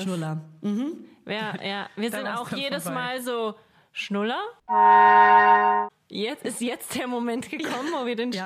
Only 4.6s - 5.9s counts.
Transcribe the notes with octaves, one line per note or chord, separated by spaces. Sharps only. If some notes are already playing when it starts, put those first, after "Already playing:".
G#3 F#5 A#5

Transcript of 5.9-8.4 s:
Jetzt ist jetzt der Moment gekommen, wo wir den Ja.